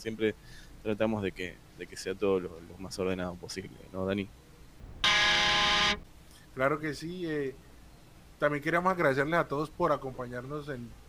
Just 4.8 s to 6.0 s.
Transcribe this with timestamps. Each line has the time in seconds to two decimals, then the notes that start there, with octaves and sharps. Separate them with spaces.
5.05 F3 G#3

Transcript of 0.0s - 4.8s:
Siempre tratamos de que, de que sea todo lo, más ordenado posible, ¿no, Dani?